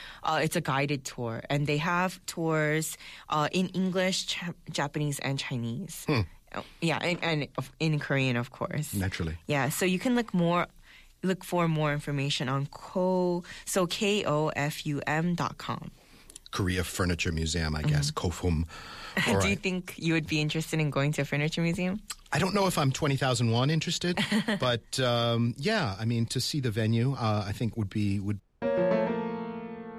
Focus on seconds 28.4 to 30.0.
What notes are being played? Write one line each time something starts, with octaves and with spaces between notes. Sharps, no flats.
A#3 C#5
F3
A3
A#3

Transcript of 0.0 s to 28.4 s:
Uh, it's a guided tour, and they have tours uh, in English, Ch- Japanese, and Chinese. Uh, Yeah, and, and in Korean, of course. Naturally. Yeah, so you can look more. Look for more information on ko so k o f u m dot com. Korea Furniture Museum, I guess. Kofum. Mm-hmm. Do you right. think you would be interested in going to a furniture museum? I don't know if I'm 20,001 interested, but um, yeah, I mean, to see the venue, uh, I think would be would